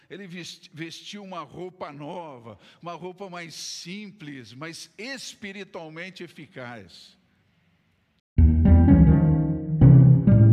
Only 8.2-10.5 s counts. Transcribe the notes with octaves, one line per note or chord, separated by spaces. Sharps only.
D#2
E2 G3
C#2 E3 F3 C#4
D#3 F3
C3 E3 C4 C#4
A2 G3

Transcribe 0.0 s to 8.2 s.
Ele vestiu uma roupa nova, uma roupa mais simples, mas espiritualmente eficaz.